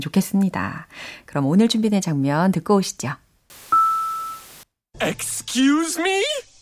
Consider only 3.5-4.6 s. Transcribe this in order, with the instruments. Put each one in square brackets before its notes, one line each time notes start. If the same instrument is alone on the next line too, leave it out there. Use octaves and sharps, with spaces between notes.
[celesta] E6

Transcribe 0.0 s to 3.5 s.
좋겠습니다. 그럼 오늘 준비된 장면 듣고 오시죠.